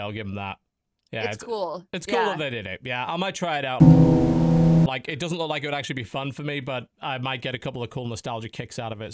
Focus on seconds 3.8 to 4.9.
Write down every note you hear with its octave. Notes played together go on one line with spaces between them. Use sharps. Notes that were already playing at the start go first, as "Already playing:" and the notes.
Already playing: E2 C3 D#3